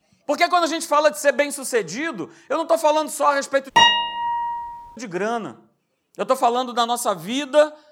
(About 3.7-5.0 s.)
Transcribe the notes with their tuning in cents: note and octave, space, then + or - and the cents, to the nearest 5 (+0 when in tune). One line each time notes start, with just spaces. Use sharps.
A#5 +25